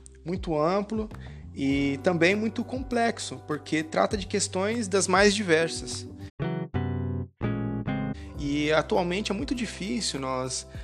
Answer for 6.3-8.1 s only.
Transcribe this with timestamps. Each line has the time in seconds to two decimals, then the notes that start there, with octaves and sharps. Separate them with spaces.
6.40 C#3 E3 F#3
6.74 F#2 C3 B3
7.41 A1 A#2 G#3 C#4
7.86 A1 C#3 G#3 C4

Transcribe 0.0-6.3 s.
muito amplo e também muito complexo, porque trata de questões das mais diversas.